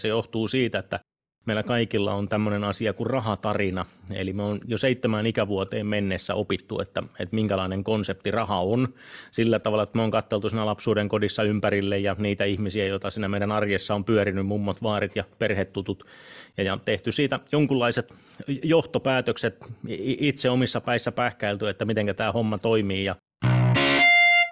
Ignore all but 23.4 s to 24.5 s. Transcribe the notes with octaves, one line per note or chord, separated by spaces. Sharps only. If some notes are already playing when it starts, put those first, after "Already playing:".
B1
C#4 F4
F5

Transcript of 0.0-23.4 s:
se johtuu siitä, että meillä kaikilla on tämmöinen asia kuin rahatarina. Eli me on jo seitsemän ikävuoteen mennessä opittu, että, että minkälainen konsepti raha on. Sillä tavalla, että me on katteltu siinä lapsuuden kodissa ympärille ja niitä ihmisiä, joita siinä meidän arjessa on pyörinyt, mummot, vaarit ja perhetutut. Ja, ja tehty siitä jonkunlaiset johtopäätökset itse omissa päissä pähkäilty, että miten tämä homma toimii. Ja